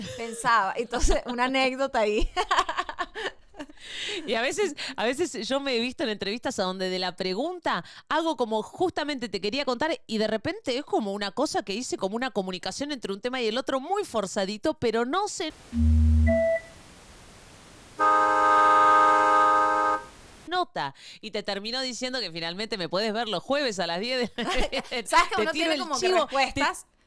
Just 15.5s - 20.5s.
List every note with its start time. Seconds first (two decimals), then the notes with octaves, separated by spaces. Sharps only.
15.75 D#2
16.27 E5
17.99 D#4 G#4 A4 C5